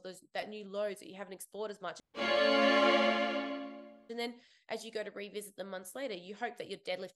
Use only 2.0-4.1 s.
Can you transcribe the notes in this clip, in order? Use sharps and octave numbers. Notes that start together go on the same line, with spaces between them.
A3 C#4 F4 C#5 D5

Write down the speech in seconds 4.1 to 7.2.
And then as you go to revisit them months later you hope that your deadlift